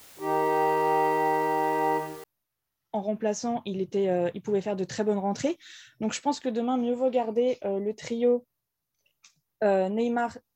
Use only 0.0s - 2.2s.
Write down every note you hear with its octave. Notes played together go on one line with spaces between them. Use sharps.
D#3 D#4 G4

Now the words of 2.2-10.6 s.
en remplaçant, il, était, il pouvait faire de très bonnes rentrées. Donc, je pense que demain, mieux vaut garder le trio Neymar,